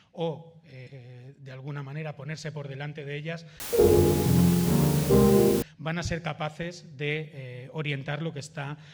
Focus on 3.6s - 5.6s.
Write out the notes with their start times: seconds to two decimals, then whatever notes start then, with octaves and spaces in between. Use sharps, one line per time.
3.73 A#4
3.79 G1 F2 D3 G#3 F4 G#4
4.23 F2 C3 F3
4.66 D#2 D3 G3 A#3
5.09 C2 A#2 G#3 C4 G4 A#4
5.35 F4
5.44 G4